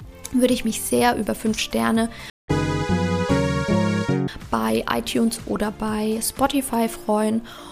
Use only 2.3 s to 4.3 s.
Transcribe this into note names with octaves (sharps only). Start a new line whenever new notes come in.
F#1 F#2 D#3 G#4 B4
F#2 F3 B3
D#2 C#3 F#3 C#4 A#4 C#5
G#2 F3 G#3
C#3 F#3